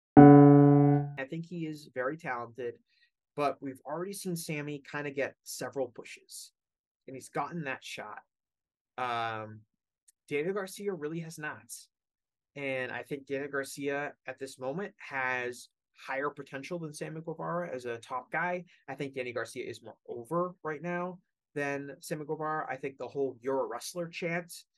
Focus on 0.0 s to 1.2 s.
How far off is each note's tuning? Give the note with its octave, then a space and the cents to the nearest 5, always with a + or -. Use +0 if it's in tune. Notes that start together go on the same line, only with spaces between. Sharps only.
D3 -45 F#5 +0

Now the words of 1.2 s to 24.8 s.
I think he is very talented, but we've already seen Sammy kind of get several pushes, and he's gotten that shot. Um, Daniel Garcia really has not, and I think Daniel Garcia at this moment has higher potential than Sammy Guevara as a top guy. I think Danny Garcia is more over right now than Sammy Guevara. I think the whole "You're a wrestler" chant